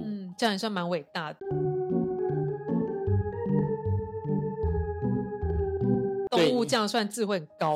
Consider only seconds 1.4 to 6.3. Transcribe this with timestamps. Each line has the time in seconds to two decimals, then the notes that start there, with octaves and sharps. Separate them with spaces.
1.41 G4
1.51 D3 F#4
1.90 F3 A#3 C#4
2.19 G#4
2.29 D3 G4
2.48 G#4
2.68 F3 A#3 C#4 A4
2.88 G4
3.07 G2 G#4
3.33 A#4
3.46 D3 G3 A#4
3.59 A4
3.86 G2
4.25 D3 G3
4.63 E2 G#4
5.02 B2 G3 B3
5.42 E2 G4
5.50 G#4
5.59 G4
5.81 B2 G3 B3 G4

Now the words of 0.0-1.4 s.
嗯，这样也算蛮伟大的。